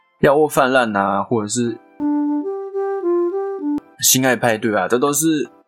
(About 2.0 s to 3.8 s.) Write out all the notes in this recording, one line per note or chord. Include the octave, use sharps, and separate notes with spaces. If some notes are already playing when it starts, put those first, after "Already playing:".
Already playing: D4
G4
G4
F4
G4
D4